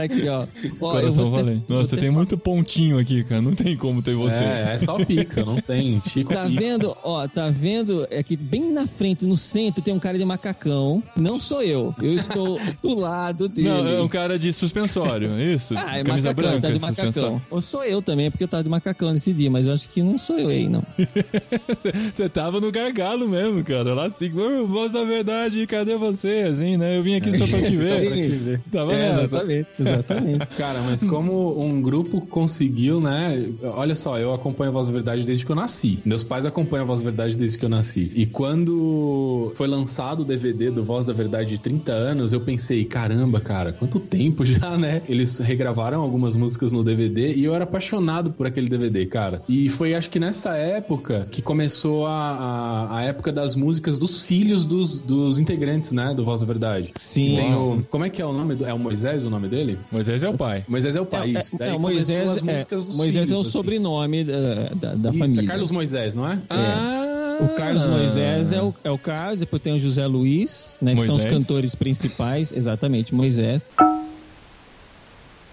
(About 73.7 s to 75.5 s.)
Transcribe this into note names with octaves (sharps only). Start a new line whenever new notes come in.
D#4 F#5 E6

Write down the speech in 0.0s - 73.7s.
Aqui, ó. Ó, eu Coração vou ter- Nossa, ter tem muito pontinho aqui, cara. Não tem como ter você. É, é só pixel, não tem. Chico Tá Pixel. vendo? Ó, tá vendo? É que bem na frente, no centro, tem um cara de macacão. Não sou eu. Eu estou do lado dele. Não, é um cara de suspensório, isso? Ah, é Camisa macacão, branca, tá de macacão. Ou sou eu também, porque eu tava de macacão nesse dia, mas eu acho que não sou eu aí, não. Você tava no gargalo mesmo, cara. Lá assim, "Ô, voz da verdade, cadê você? Assim, né? Eu vim aqui só pra te ver. Pra te ver. Tava É, nessa. exatamente, exatamente. Cara, mas como um grupo conseguiu, né? Olha só, eu acompanho a Voz da Verdade desde que eu nasci. Meus pais acompanham a Voz da Verdade desde que eu nasci. E quando foi lançado o DVD do Voz da Verdade de 30 anos, eu pensei, caramba, cara, quanto tempo já, né? Eles regravaram algumas músicas no DVD e eu era apaixonado por aquele DVD, cara. E foi acho que nessa época que começou a, a, a época das músicas dos filhos dos, dos integrantes, né? Do Voz da Verdade. Sim. Tem o, como é que é o nome? Do, é o Moisés o nome dele? Moisés é o pai. Moisés é o pai, É, isso. é, é, Moisés, as é, Moisés é o filhos, assim. Sobrenome da, da, da Isso, família. é Carlos Moisés, não é? Ah, O Carlos Moisés é o, é o Carlos, depois tem o José Luiz, né? Que são os Moisés. cantores principais, exatamente, Moisés.